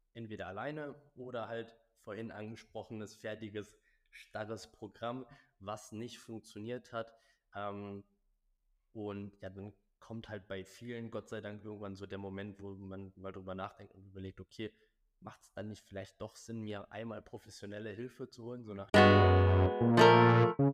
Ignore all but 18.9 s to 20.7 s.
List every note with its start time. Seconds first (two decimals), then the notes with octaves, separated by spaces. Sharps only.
18.94 G2 G#3 B3 F#4
19.23 F#2
19.81 A#2
19.97 F3 A3 A#4
20.59 C#3